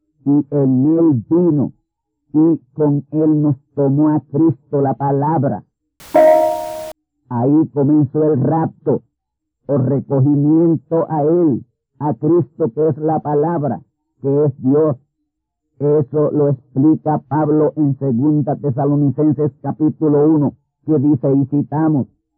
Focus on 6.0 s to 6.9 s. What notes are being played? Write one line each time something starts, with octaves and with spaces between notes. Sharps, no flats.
E4 D#5 F5